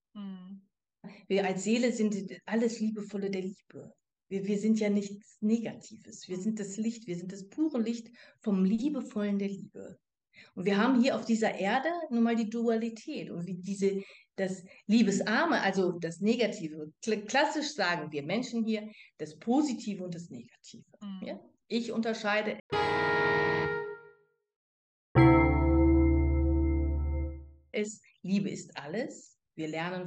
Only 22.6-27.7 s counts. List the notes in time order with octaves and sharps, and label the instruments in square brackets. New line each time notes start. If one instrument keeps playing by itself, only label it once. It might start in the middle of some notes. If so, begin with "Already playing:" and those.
[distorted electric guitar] D#2 E4 [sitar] G#4 [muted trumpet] A#4
[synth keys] D2 C3 E4 C7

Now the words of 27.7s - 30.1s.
es, Liebe ist alles. Wir lernen